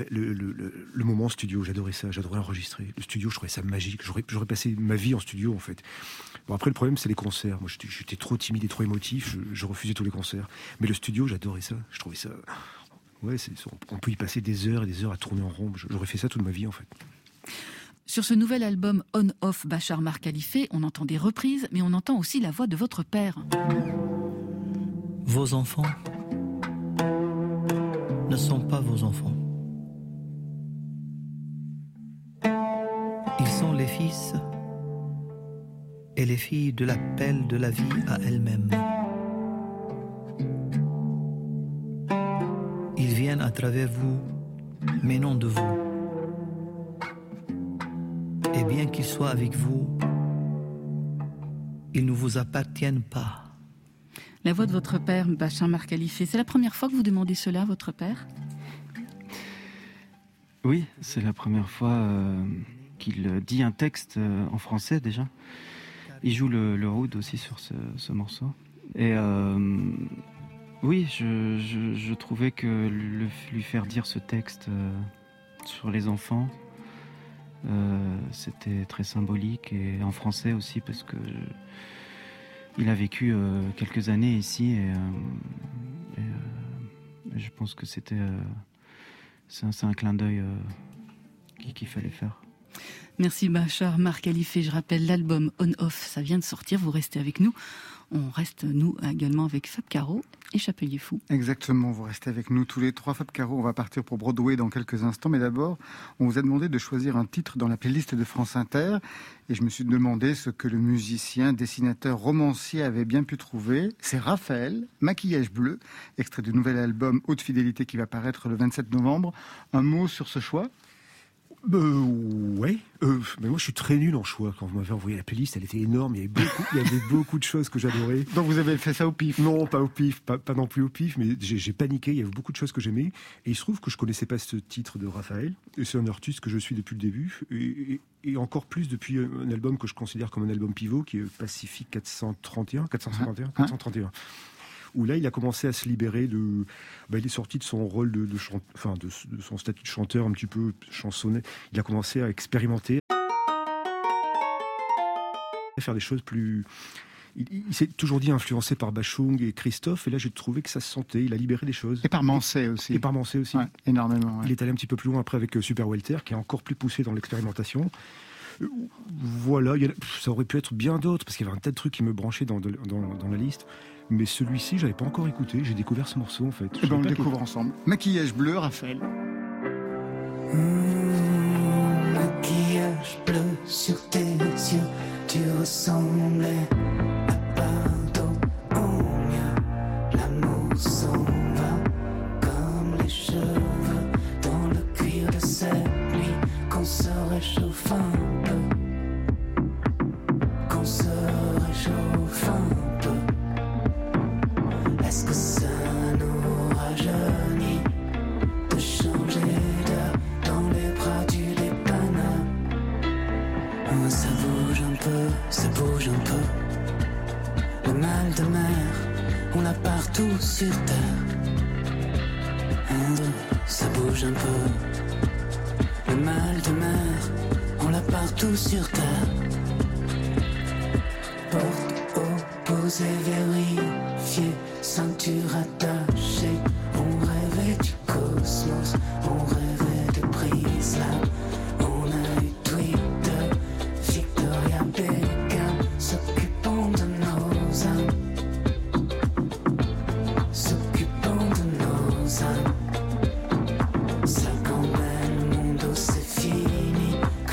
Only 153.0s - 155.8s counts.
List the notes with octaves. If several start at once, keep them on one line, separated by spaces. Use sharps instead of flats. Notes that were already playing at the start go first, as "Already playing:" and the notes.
F#4 D#6
A#4
D#4 D#6
D#4
F#4 C#6
A#4
A#5
D#4
A5
C#5
A4 A5
C5
A#5
F4 A5
D#5
D#5
A4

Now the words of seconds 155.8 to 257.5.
à faire des choses plus il, s'est toujours dit influencé par Bachung et Christophe, et là j'ai trouvé que ça se sentait, il a libéré des choses. Et par Mancé aussi. Et par aussi. énormément. Il est allé un petit peu plus loin après avec euh, Super Welter, qui est encore plus poussé dans l'expérimentation. Voilà, ça aurait pu être bien d'autres, parce qu'il y avait un tas de trucs qui me branchaient dans, dans, dans la liste. Mais celui-ci, j'avais pas encore écouté. J'ai découvert ce morceau en fait. Et eh ben on le découvre ensemble. Maquillage bleu, Raphaël. Mmh, maquillage bleu sur tes yeux, tu ressemblais partout sur terre. Oh, ça bouge un peu. Le mal de mer, on l'a partout sur terre. Porte opposée vérifiée ceinture attachée.